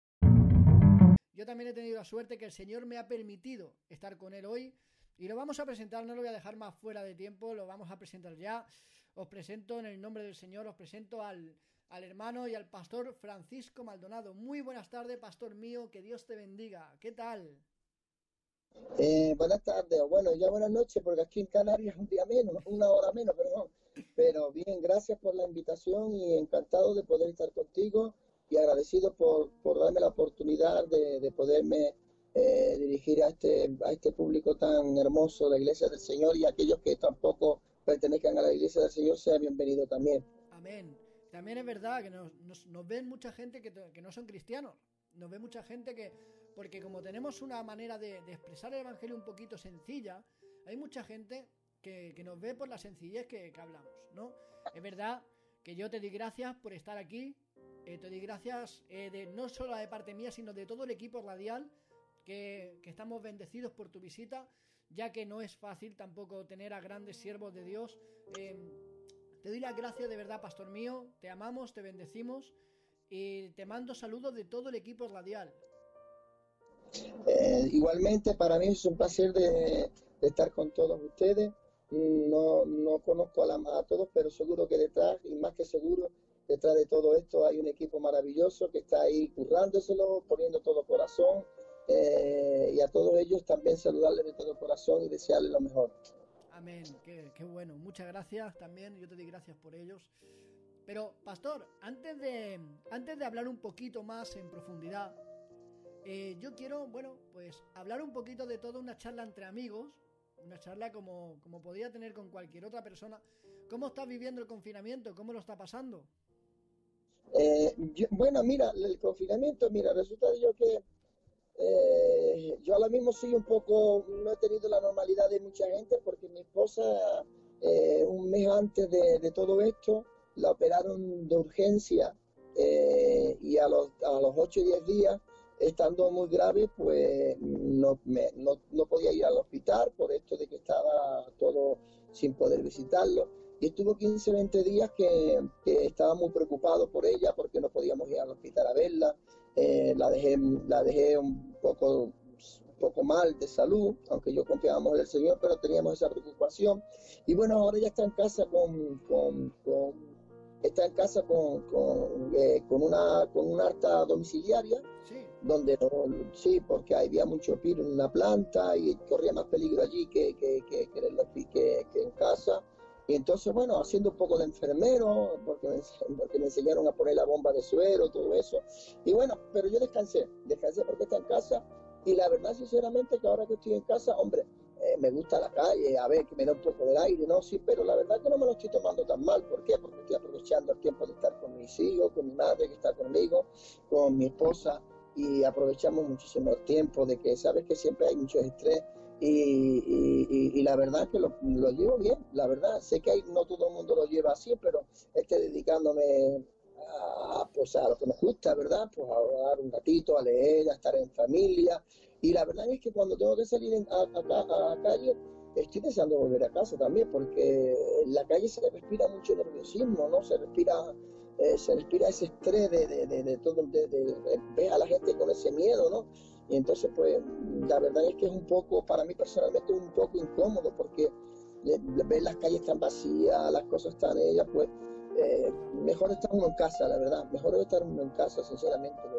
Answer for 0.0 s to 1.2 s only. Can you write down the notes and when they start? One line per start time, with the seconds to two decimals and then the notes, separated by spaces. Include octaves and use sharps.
0.23 F2 A#2
0.36 B1 F2
0.50 G1 F2
0.67 F#2 A#2 D#3
0.82 G2
1.01 F3 F#3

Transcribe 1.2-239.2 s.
yo también he tenido la suerte que el Señor me ha permitido estar con él hoy. Y lo vamos a presentar, no lo voy a dejar más fuera de tiempo, lo vamos a presentar ya. Os presento en el nombre del Señor, os presento al, al hermano y al pastor Francisco Maldonado. Muy buenas tardes, pastor mío, que Dios te bendiga. ¿Qué tal? Eh, buenas tardes, bueno, ya buenas noches, porque aquí en Canarias un día menos, una hora menos, perdón. Pero bien, gracias por la invitación y encantado de poder estar contigo y agradecido por, por darme la oportunidad de, de poderme eh, dirigir a este, a este público tan hermoso, la Iglesia del Señor, y aquellos que tampoco pertenezcan a la Iglesia del Señor, sea bienvenido también. Amén. También es verdad que nos, nos, ven mucha gente que, que, no son cristianos. Nos ve mucha gente que, porque como tenemos una manera de, expresar el Evangelio un poquito sencilla, hay mucha gente que, que nos ve por la sencillez que, que, hablamos, ¿no? Es verdad que yo te di gracias por estar aquí, eh, te di gracias eh, de, no solo de parte mía, sino de todo el equipo radial, que, que estamos bendecidos por tu visita, ya que no es fácil tampoco tener a grandes siervos de Dios. Eh, te doy las gracias de verdad, pastor mío. Te amamos, te bendecimos y te mando saludos de todo el equipo radial. Eh, igualmente, para mí es un placer de, estar con todos ustedes. No, no conozco a, la, a todos, pero seguro que detrás, y más que seguro, detrás de todo esto hay un equipo maravilloso que está ahí currándoselo, poniendo todo corazón. Eh, y a todos ellos también saludarles de todo corazón y desearles lo mejor. Amén, qué, bueno. Muchas gracias también, yo te doy gracias por ellos. Pero, pastor, antes de, antes de hablar un poquito más en profundidad, eh, yo quiero, bueno, pues hablar un poquito de toda una charla entre amigos, una charla como, como podría tener con cualquier otra persona. ¿Cómo estás viviendo el confinamiento? ¿Cómo lo está pasando? Eh, bueno, mira, el confinamiento, mira, resulta yo que eh, yo ahora mismo soy un poco, no he tenido la normalidad de mucha gente porque mi esposa eh, un mes antes de, todo esto la operaron de urgencia eh, y a los, a los 8 o 10 días, estando muy grave, pues no, no, no, podía ir al hospital por esto de que estaba todo sin poder visitarlo. Y estuvo 15 o 20 días que, que estaba muy preocupado por ella porque no podíamos ir al hospital a verla eh, la, dejé, la dejé un poco, un poco mal de salud, aunque yo confiábamos en el Señor, pero teníamos esa preocupación. Y bueno, ahora ya está en casa con, con, está en casa con, con, eh, con, una con una harta domiciliaria, donde sí, porque había mucho piro en una planta y corría más peligro allí que, que, que, que, que en casa. Y entonces, bueno, haciendo un poco de enfermero, porque me, porque me enseñaron a poner la bomba de suero, todo eso. Y bueno, pero yo descansé, descansé porque está en casa. Y la verdad, sinceramente, que ahora que estoy en casa, hombre, eh, me gusta la calle, a ver, que me da un poco del aire, ¿no? Sí, pero la verdad que no me lo estoy tomando tan mal. ¿Por qué? Porque estoy aprovechando el tiempo de estar con mis hijos, con mi madre que está conmigo, con mi esposa, y aprovechamos muchísimo el tiempo de que, sabes que siempre hay mucho estrés y, la verdad que lo, llevo bien, la verdad, sé que hay, no todo el mundo lo lleva así, pero estoy dedicándome a, pues a lo que me gusta, ¿verdad? Pues a dar un ratito, a leer, a estar en familia. Y la verdad es que cuando tengo que salir a, a, la calle, estoy deseando volver a casa también, porque en la calle se respira mucho nerviosismo, ¿no? Se respira, eh, se respira ese estrés de, de, de, todo, de, ver a la gente con ese miedo, ¿no? Y entonces, pues, la verdad es que es un poco, para mí personalmente, un poco incómodo porque ver las calles tan vacías, las cosas están ellas, pues, eh, mejor estar uno en casa, la verdad. Mejor estar uno en casa, sinceramente,